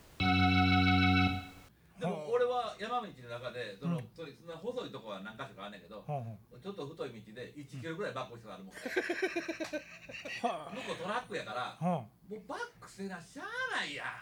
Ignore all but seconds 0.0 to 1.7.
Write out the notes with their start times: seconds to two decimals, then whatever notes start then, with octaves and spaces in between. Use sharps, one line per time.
0.20 F#2 F#5 E6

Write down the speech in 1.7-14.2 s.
でも俺は山道の中でその、それそんな細いとこは何箇所かあんねんけど、ちょっと太い道で1キロぐらいバックしてあるもん、は 向こうトラックやから、もうバックせなしゃあないや